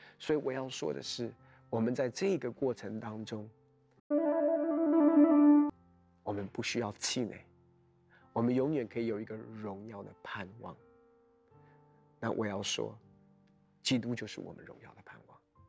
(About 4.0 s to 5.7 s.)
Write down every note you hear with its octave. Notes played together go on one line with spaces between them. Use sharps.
D4
E4
D4
E4
D4
E4
D4
E4
D4
E4
D4
E4
D4
E4
D4
E4
D4